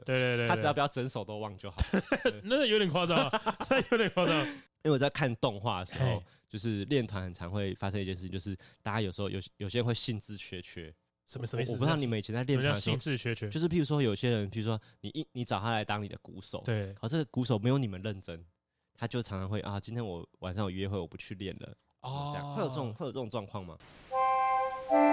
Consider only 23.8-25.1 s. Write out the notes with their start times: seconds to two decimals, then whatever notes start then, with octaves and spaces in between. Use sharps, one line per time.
24.12 C5 G5 C6
24.88 D4 C5 E5 G5